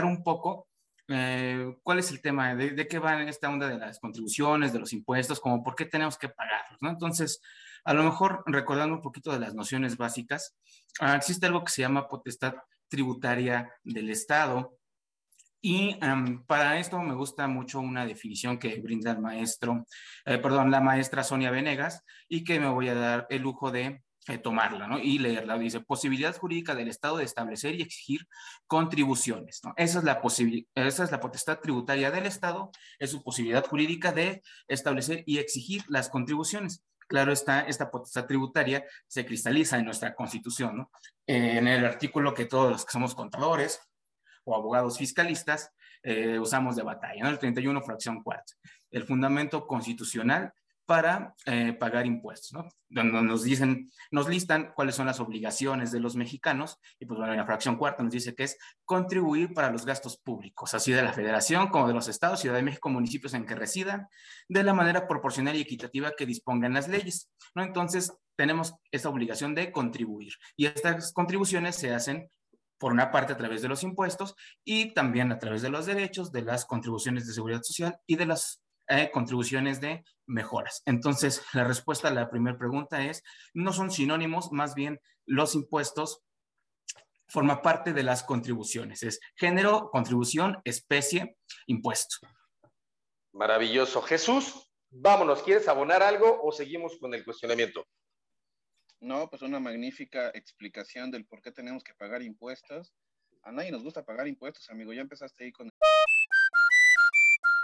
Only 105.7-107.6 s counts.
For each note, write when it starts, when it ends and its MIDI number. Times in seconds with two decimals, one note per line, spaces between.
105.82 106.04 75
106.07 106.23 100
106.32 106.47 91
106.54 106.68 89
106.71 106.97 95
106.97 107.08 89
107.14 107.35 98
107.44 107.61 89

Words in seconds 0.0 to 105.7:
un poco eh, ¿cuál es el tema? ¿De, qué va esta onda de las contribuciones, de los impuestos? Como por qué tenemos que pagarlos. Entonces, a lo mejor recordando un poquito de las nociones básicas, ah, existe algo que se llama potestad tributaria del Estado. Y para esto me gusta mucho una definición que brinda el maestro, eh, perdón, la maestra Sonia Venegas, y que me voy a dar el lujo de eh, tomarla ¿no? y leerla. Dice, posibilidad jurídica del Estado de establecer y exigir contribuciones. ¿no? Esa, es la esa es la potestad tributaria del Estado, es su posibilidad jurídica de establecer y exigir las contribuciones. Claro está, esta potestad tributaria se cristaliza en nuestra Constitución, ¿no? Eh, en el artículo que todos los que somos contadores o abogados fiscalistas eh, usamos de batalla, ¿no? el 31 fracción cuarta. El fundamento constitucional para eh, pagar impuestos, ¿no? Donde nos dicen, nos listan cuáles son las obligaciones de los mexicanos, y pues bueno, en la fracción cuarta nos dice que es contribuir para los gastos públicos, así de la federación como de los estados, Ciudad de México, municipios en que residan, de la manera proporcional y equitativa que dispongan las leyes, ¿no? Entonces, tenemos esa obligación de contribuir, y estas contribuciones se hacen por una parte a través de los impuestos y también a través de los derechos, de las contribuciones de seguridad social y de las eh, contribuciones de mejoras. Entonces, la respuesta a la primera pregunta es, no son sinónimos, más bien los impuestos forma parte de las contribuciones. Es género, contribución, especie, impuesto. Maravilloso. Jesús, vámonos. ¿Quieres abonar algo o seguimos con el cuestionamiento? No, pues una magnífica explicación del por qué tenemos que pagar impuestos. A nadie nos gusta pagar impuestos, amigo. Ya empezaste ahí con